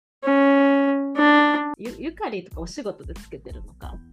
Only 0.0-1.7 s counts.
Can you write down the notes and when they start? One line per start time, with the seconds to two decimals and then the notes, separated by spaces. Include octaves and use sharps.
0.24 C#4
1.16 D4